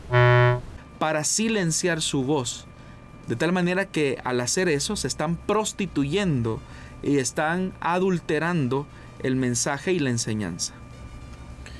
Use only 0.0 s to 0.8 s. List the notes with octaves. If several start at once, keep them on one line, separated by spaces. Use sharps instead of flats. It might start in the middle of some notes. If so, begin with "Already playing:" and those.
B2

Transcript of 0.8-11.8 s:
para silenciar su voz. De tal manera que al hacer eso se están prostituyendo y están adulterando el mensaje y la enseñanza.